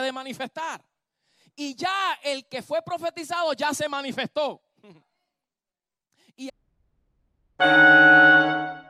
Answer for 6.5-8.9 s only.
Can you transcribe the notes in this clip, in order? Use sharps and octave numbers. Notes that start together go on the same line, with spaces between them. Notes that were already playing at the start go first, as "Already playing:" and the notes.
D3 D#3 C#4 F#5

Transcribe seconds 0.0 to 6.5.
de manifestar. Y ya el que fue profetizado ya se manifestó. Y